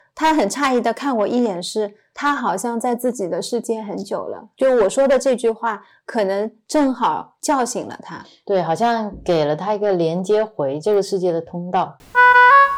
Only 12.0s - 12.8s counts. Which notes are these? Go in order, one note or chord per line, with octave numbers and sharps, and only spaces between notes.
B4
B4
C#5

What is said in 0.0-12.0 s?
她很诧异的看我一眼是，他好像在自己的世界很久了。就我说的这句话，可能正好叫醒了他。对，好像给了他一个连接回这个世界的通道。